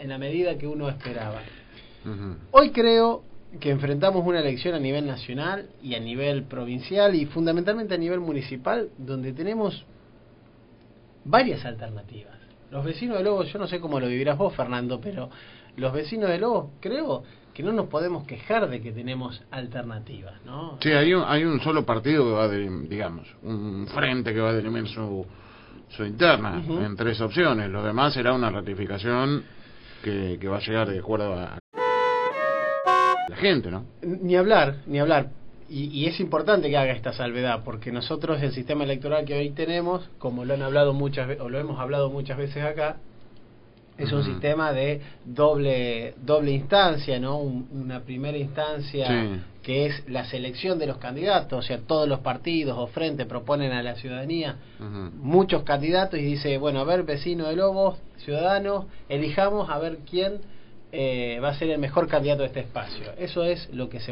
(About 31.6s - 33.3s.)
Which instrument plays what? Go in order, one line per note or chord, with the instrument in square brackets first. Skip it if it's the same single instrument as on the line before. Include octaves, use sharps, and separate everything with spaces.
[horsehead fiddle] A4 B4
C#5 D#5
[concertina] F#4 C5 [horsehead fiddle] F#5